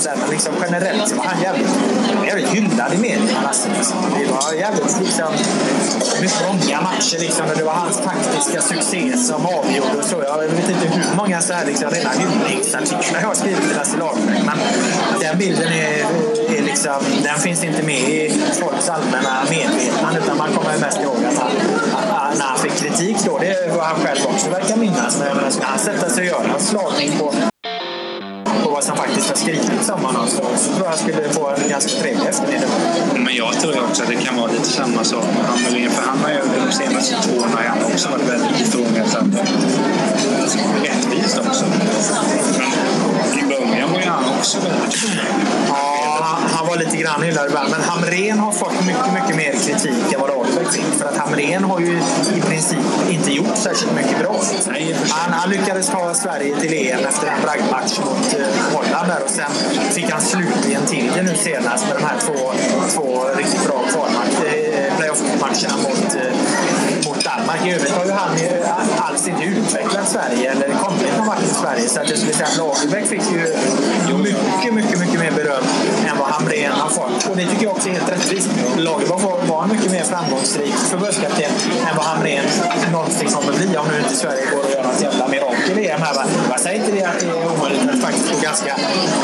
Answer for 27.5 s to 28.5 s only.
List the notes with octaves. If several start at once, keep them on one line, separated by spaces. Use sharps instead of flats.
A4 F5
F4 G4 C5 A#5
G2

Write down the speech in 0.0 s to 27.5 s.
så här. Men liksom generellt så var han jävligt, jävligt hyllad i medierna. Alltså, liksom. det var jävligt liksom, mycket många matcher liksom, och det var hans taktiska succé som avgjorde. Och så. Jag vet inte hur många så här, liksom, rena hyllningsartiklar jag har skrivit till Lasse Lagerbäck. Men den bilden är liksom, den finns inte med i folks allmänna medvetande. Utan man kommer mest ihåg att han, att, när han fick kritik då, det var han själv också verkar minnas. Men jag menar, skulle han sätta sig och göra en slagning på,